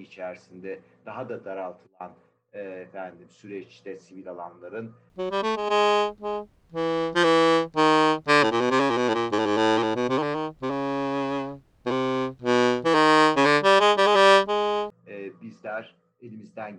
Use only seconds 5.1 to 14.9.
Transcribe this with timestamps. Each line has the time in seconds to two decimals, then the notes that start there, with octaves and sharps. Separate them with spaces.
5.18 F#3
5.31 G3
5.43 A3
5.56 G#3
5.70 G#3
6.21 G#3
6.72 E3
7.15 F3
7.24 E3
7.76 D#3
8.28 D3
8.43 A2
8.52 A#2
8.61 B2
8.71 C3
8.80 C#3
8.90 A#2
8.97 B2
9.09 A2
9.14 A#2
9.32 G#2
9.39 A2
9.46 G#2
9.57 A2
9.78 A#2
9.83 A2
9.96 B2
10.09 C3
10.18 D#3
10.22 D3
10.35 D#3
10.62 C3
10.70 C#3
11.86 B2
11.91 C3
12.42 B2
12.85 E3
12.94 D#3
13.36 C#3
13.45 D3
13.63 G3
13.80 G#3
13.97 G3
14.06 G#3
14.16 G3
14.48 G#3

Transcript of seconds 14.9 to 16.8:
e, bizler elimizden